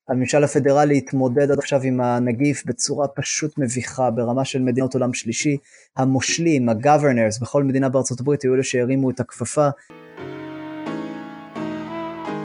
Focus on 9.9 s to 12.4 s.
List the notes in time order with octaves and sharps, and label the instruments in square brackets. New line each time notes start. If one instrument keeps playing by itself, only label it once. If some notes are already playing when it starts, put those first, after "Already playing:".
Already playing: [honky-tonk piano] E3 B3 D#4 A4
[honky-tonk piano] F#2 C#3 F#3 [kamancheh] D#4
[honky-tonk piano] E3 A3 C#4 G#4
[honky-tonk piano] E2 B2 A3 [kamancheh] D#4
[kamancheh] E4
[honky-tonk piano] D#3 G#3 D#4 G#4